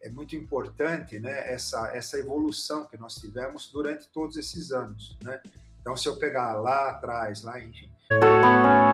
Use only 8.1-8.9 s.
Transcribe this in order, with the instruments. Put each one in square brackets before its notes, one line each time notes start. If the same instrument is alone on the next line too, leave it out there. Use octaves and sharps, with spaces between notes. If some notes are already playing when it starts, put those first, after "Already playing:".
Already playing: [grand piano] A2 A3 [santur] C#5
[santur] F#4 A4
B3
C#4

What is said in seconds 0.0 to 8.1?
é muito importante, né? Essa essa evolução que nós tivemos durante todos esses anos, né? Então, se eu pegar lá atrás, lá em